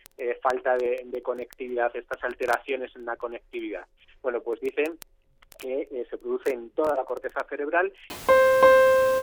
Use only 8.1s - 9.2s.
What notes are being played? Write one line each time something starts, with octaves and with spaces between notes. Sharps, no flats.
C5
C5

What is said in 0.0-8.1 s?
eh, falta de, conectividad estas alteraciones en la conectividad. Bueno pues dicen que eh, se produce en toda la corteza cerebral